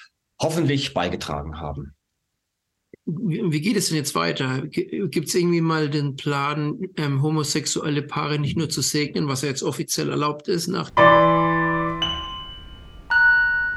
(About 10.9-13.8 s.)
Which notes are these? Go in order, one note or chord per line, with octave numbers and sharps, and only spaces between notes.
E3 D5 B5 C6
F#7
A#5 F#6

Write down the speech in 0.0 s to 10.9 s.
hoffentlich beigetragen haben. Wie geht es denn jetzt weiter? Gibt es irgendwie mal den Plan, ähm, homosexuelle Paare nicht nur zu segnen, was ja jetzt offiziell erlaubt ist nach